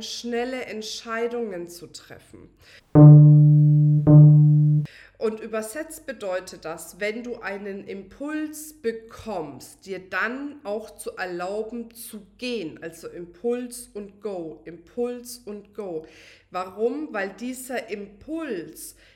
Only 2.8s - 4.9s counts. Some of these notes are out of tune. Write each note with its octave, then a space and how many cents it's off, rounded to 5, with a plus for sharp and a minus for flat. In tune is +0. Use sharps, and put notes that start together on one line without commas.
D3 +30
D3 +35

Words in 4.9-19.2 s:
Und übersetzt bedeutet das, wenn du einen Impuls bekommst, dir dann auch zu erlauben zu gehen. Also Impuls und Go, Impuls und Go. Warum? Weil dieser Impuls